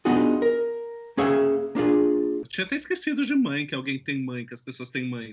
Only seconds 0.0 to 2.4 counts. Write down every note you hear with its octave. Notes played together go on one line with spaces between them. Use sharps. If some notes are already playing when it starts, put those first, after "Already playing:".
B3 D4 D#4 F4 F#4 G#4
A#4
A#3 C#4 G#4 C#5 E5 F5
A#3 D4 F4 G#4